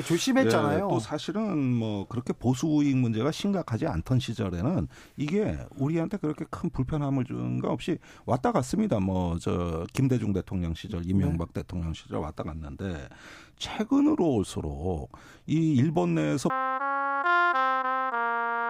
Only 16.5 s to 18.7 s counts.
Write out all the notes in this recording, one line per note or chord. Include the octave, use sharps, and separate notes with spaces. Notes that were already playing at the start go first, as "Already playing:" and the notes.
Already playing: C4
C#4
F4
C4
C4
A#3